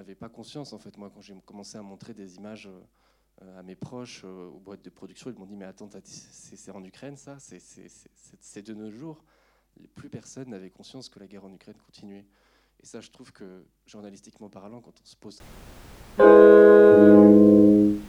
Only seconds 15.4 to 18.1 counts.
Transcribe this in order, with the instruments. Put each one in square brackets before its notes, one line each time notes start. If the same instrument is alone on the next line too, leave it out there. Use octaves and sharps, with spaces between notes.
[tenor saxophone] G#3 [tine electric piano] E4 B4 C5
[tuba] G#2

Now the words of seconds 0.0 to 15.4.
avait pas conscience. En fait, moi, quand j'ai commencé à montrer des images euh, à mes proches, euh, aux boîtes de production, ils m'ont dit Mais attends, c'est en Ukraine, ça? C'est de nos jours. Plus personne n'avait conscience que la guerre en Ukraine continuait. Et ça, je trouve que, journalistiquement parlant, quand on se pose